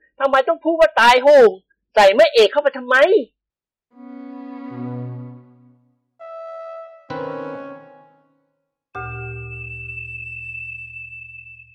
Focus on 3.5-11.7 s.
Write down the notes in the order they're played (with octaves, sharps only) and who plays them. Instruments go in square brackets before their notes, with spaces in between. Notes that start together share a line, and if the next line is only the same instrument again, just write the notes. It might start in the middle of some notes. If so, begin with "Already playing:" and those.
[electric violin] B3 C#4
[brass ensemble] B2
[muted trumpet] E5
[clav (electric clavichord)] D#3 C4 B4 [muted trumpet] C#4
[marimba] D2 A#2 G4 [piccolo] E7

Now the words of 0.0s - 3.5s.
ทำไมต้องพูดว่าตายโหงใส่ไม่เอกเข้าไปทำไม